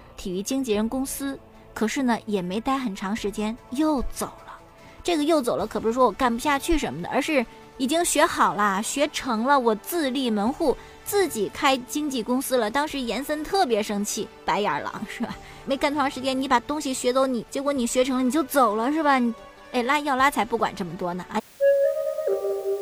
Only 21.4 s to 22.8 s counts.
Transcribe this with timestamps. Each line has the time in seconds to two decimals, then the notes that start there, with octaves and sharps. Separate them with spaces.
21.60 C#5
21.83 D#5
21.95 D#5
22.05 D#5
22.17 D#5
22.27 G4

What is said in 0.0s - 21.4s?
体育经纪人公司，可是呢，也没待很长时间又走了。这个又走了，可不是说我干不下去什么的，而是已经学好了，学成了，我自立门户。自己开经纪公司了，当时严森特别生气，白眼狼是吧？没干多长时间，你把东西学走，你结果你学成了，你就走了是吧？你哎，拉要拉才不管这么多呢啊！